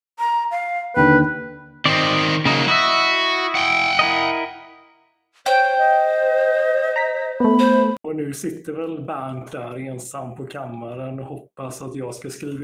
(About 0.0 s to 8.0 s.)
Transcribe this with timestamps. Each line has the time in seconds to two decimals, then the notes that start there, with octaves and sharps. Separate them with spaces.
0.19 A#5
0.51 F5
0.96 D#2 D3 B4 G5
1.86 D#3 C4 D5 D#5
2.45 C#3 F#3 A#3 D#4
2.68 E4 F#4 D#5 E5
3.55 F#5 G5
3.99 E4 A#4 D#5
5.46 C5 C#5 G5
5.78 D#5
6.96 A#5 B6
7.40 A3 B3 B5
7.59 C5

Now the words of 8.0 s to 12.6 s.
Och nu sitter väl Bernt där ensam på kammaren och hoppas att jag ska skriva